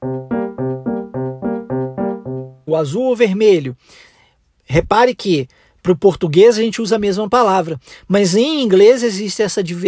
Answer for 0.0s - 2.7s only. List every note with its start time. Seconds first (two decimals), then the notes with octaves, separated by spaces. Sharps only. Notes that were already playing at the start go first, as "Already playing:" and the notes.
0.02 C3
0.31 G3 A#3
0.58 C3
0.86 G3 A#3
1.14 C3
1.42 G3 A#3
1.70 C3
1.98 G3 A#3
2.26 C3